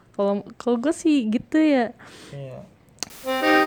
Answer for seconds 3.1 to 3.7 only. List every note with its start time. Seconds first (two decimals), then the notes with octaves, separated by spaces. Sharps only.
3.25 C4
3.42 D#4 G4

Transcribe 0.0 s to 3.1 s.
Kalau kalau gue sih gitu ya. Iya.